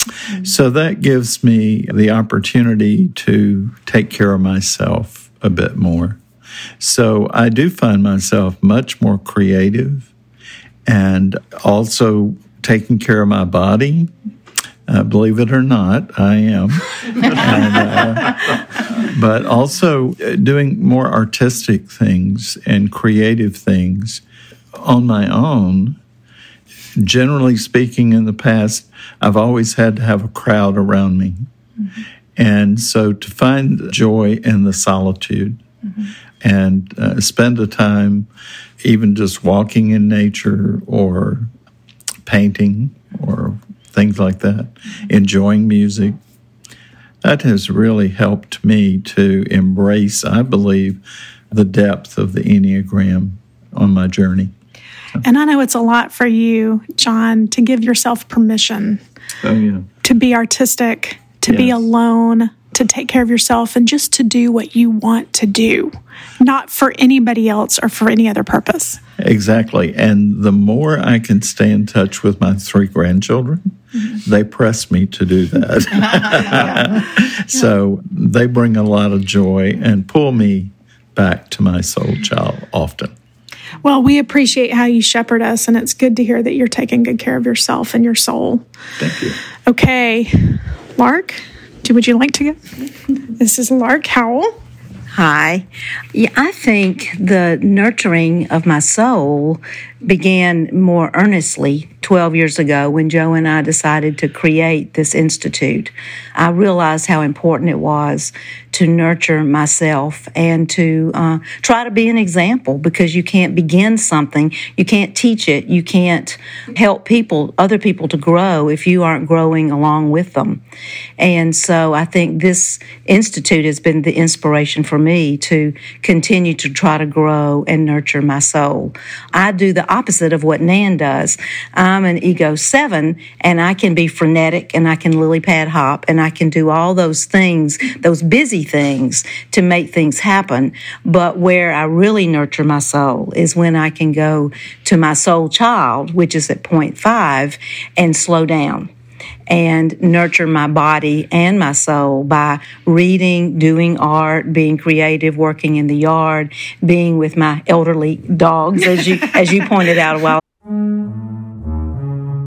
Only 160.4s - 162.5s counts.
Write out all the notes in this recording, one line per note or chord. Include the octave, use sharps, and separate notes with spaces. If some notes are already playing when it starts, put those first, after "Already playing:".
G#3
A2
D#2
C#3